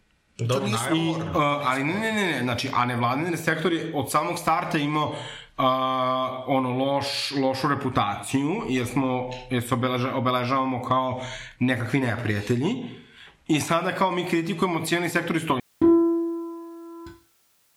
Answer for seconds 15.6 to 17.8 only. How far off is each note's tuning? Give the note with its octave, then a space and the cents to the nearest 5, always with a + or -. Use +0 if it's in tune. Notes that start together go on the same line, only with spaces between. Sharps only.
E4 +30